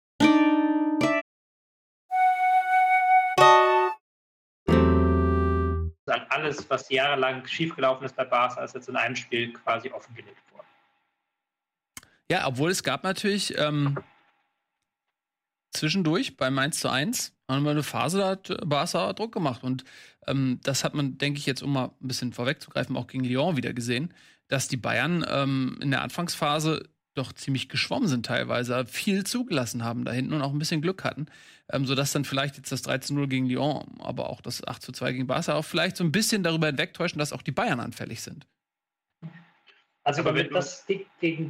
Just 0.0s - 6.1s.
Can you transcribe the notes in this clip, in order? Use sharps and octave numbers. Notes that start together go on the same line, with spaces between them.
D4 D#4 D5
D5 E5
F#5
F#4 D#5 A5
E2 F#3 A3 C4 G4